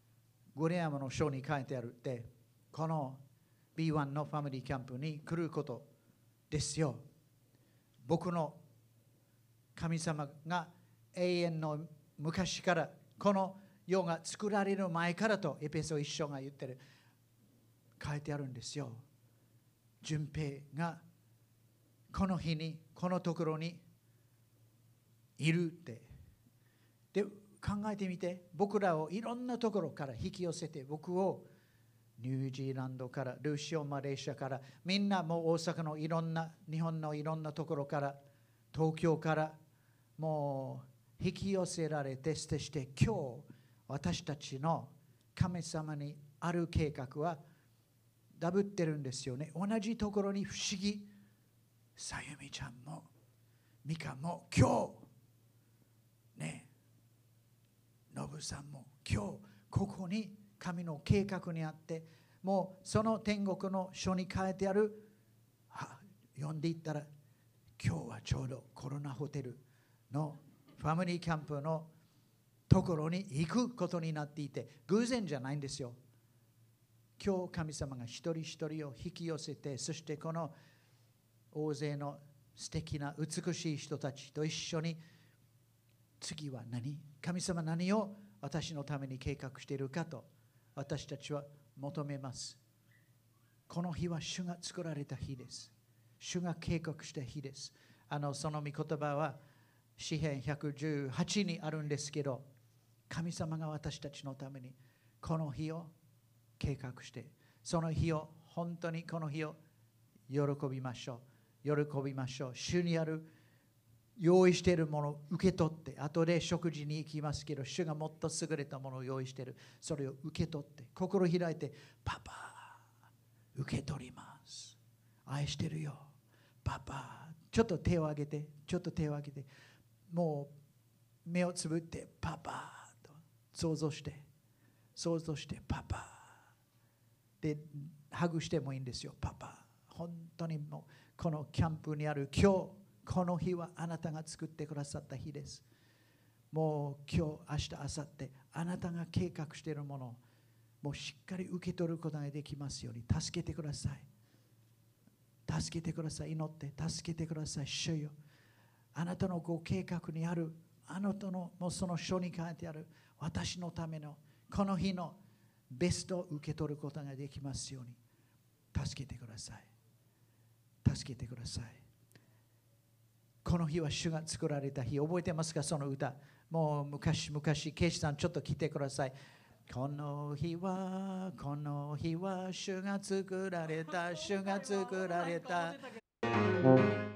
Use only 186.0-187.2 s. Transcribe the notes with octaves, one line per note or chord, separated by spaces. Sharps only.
A#2 A#3
G#2 G#3
F#3
F3
C3 F#3
G#2 G#3
G#3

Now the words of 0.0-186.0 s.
グレアムの書に書いてあるって、この B1 のファミリーキャンプに来ること ですよ。僕の神様が永遠の昔からこの世が作られる前からとエペソ一章が言ってる書いてあるんですよ。順平がこの日にこのところにいるって。で考えてみて僕らをいろんなところから引き寄せて僕をニュージーランドから、ルーシオ、マレーシアから、みんなもう大阪のいろんな、日本のいろんなところから、東京から、もう引き寄せられて、そして今日、私たちの神様にある計画はダブってるんですよね。同じところに不思議、さゆみちゃんも、みかも今日、ね、のぶさんも今日、ここに神の計画にあってもうその天国の書に書いてある読んでいったら今日はちょうどコロナホテルのファミリーキャンプのところに行くことになっていて偶然じゃないんですよ。今日神様が一人一人を引き寄せてそしてこの大勢の素敵な美しい人たちと一緒に次は何？神様何を私のために計画しているかと私たちは求めます。この日は主が作られた日です。主が計画した日です。あのその御言葉は 詩篇118にあるんですけど 神様が私たちのためにこの日を計画してその日を本当にこの日を喜びましょう。喜びましょう。主にある用意しているものを受け取って後で食事に行きますけど主がもっと優れたものを用意している。それを受け取って心開いてパパ受け取ります。愛してるよ。パパちょっと手を挙げてちょっと手を挙げてもう目をつぶってパパと想像して想像してパパ。でハグしてもいいんですよ。パパ本当にもうこのキャンプにある今日この日はあなたが作ってくださった日です。もう今日明日明後日あなたが計画しているものをもうしっかり受け取ることができますように助けてください。助けてください。祈って助けてください。主よ。あなたのご計画にあるあなたのもうその書に書いてある私のためのこの日のベストを受け取ることができますように助けてください。助けてください。この日は主が作られた日覚えてますか？その歌。もう昔々ケイシさんちょっと来てください。この日はこの日は主が作られた主が作られた。